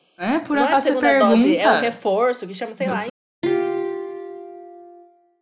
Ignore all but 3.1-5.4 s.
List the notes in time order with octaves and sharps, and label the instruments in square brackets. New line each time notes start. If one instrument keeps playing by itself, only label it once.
[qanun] F4 G4